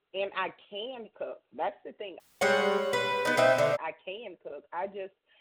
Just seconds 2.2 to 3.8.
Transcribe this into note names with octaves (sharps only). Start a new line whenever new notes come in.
G3 G#3 C#5 F#5
B4
B3 D#4
C4 D#4 E5
D3